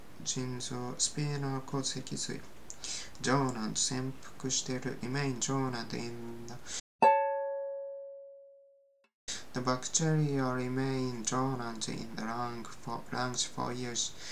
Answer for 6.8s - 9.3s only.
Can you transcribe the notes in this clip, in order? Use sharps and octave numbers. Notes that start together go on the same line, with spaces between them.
C#5 A5